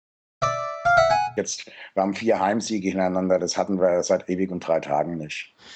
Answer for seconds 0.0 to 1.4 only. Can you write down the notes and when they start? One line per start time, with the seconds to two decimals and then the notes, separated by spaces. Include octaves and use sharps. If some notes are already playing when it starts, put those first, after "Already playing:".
0.42 D5 E5
0.85 F5
0.97 E5 F#5
1.10 F#5 G#5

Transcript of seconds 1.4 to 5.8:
Jetzt, wir haben vier Heimsiege hintereinander, das hatten wir seit ewig und drei Tagen nicht